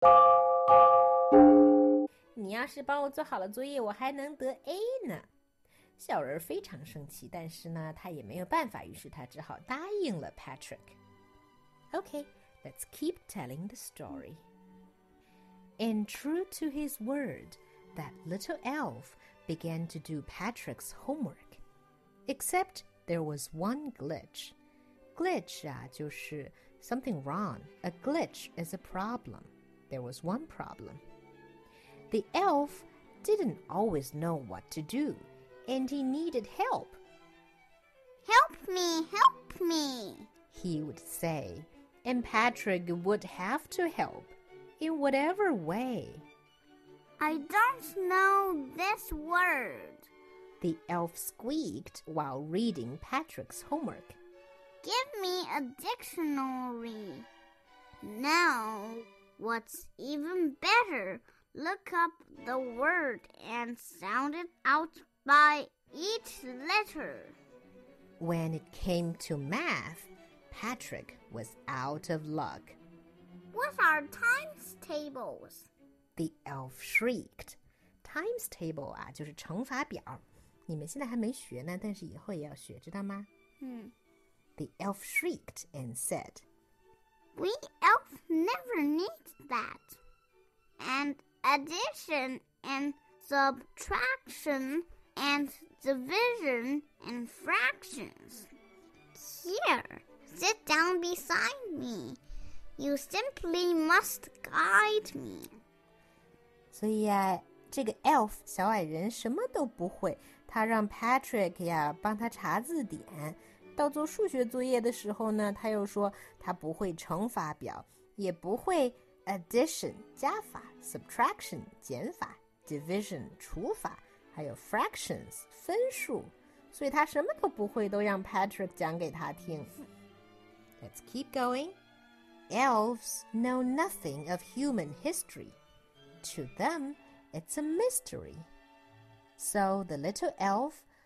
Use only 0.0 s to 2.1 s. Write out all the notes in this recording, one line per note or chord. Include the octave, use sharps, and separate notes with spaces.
C5 F5 G#5 D6
C5 F5 G#5 D6
D4 G#4 C5 G5